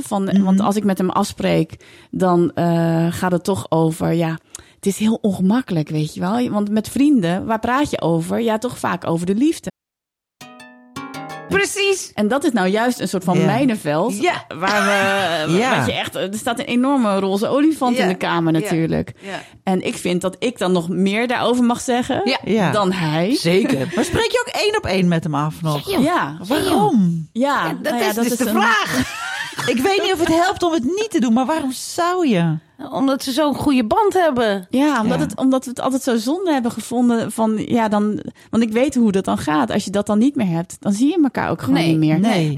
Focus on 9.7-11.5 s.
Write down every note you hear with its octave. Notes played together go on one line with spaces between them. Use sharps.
B3 D#5
A5
C4 C#4 G4 A#4 C#5
D#3 G3 C4 C#4 A#5
A4 C#5 G#5 A5